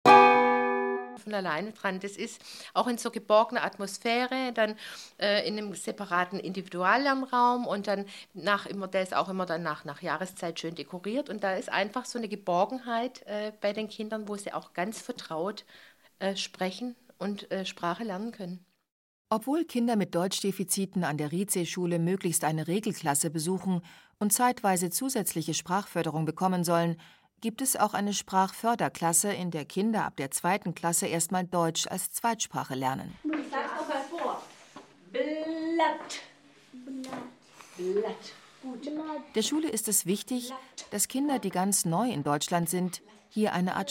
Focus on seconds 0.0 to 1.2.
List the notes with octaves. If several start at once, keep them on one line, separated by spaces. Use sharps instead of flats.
B3 G4 G#5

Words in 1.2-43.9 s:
von alleine dran. Das ist auch in so geborgener Atmosphäre, dann äh, in einem separaten Individuallernraum und dann nach immer, der ist auch immer dann nach, nach Jahreszeit schön dekoriert und da ist einfach so eine Geborgenheit äh, bei den Kindern, wo sie auch ganz vertraut äh, sprechen und äh, Sprache lernen können. Obwohl Kinder mit Deutschdefiziten an der Rize-Schule möglichst eine Regelklasse besuchen und zeitweise zusätzliche Sprachförderung bekommen sollen, gibt es auch eine Sprachförderklasse, in der Kinder ab der zweiten Klasse erstmal Deutsch als Zweitsprache lernen. Sag's doch mal vor. Blatt. Blatt. Gut. Der Schule ist es wichtig, dass Kinder, die ganz neu in Deutschland sind, hier eine Art